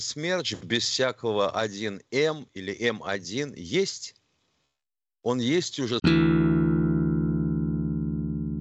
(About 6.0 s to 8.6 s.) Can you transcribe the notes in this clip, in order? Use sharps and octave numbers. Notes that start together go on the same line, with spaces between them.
D2 E3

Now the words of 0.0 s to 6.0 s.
смерч без всякого 1М или М1 есть. Он есть уже